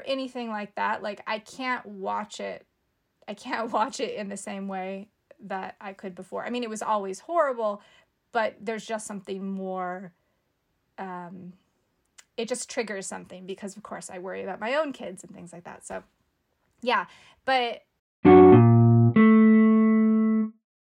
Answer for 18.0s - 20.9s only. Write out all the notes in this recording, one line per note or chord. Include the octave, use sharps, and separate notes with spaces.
F#2 D4 F#4 F#5
A#2
A3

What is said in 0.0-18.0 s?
anything like that, like I can't watch it. I can't watch it in the same way that I could before. I mean, it was always horrible, but there's just something more. Um, it just triggers something because, of course, I worry about my own kids and things like that. So, yeah, but,